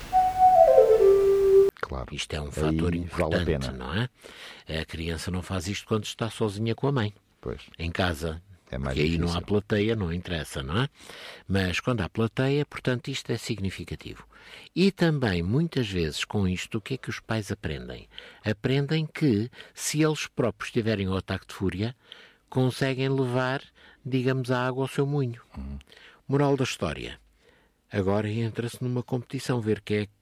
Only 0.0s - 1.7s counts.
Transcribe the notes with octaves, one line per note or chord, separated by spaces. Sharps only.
F#5
E5
C5
A4
A4
G4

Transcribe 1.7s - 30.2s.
Claro. Isto é um fator importante, vale não é? A criança não faz isto quando está sozinha com a mãe. Pois. Em casa é mais e aí não há plateia, não interessa, não é? Mas quando há plateia, portanto, isto é significativo. E também, muitas vezes, com isto, o que é que os pais aprendem? Aprendem que, se eles próprios tiverem o ataque de fúria, conseguem levar, digamos, a água ao seu moinho. Uhum. Moral da história. Agora entra-se numa competição, ver quem é,